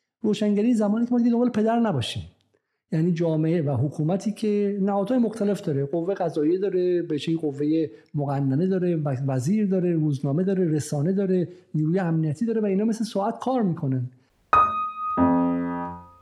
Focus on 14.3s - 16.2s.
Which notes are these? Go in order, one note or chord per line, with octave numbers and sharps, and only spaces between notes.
D#6
F2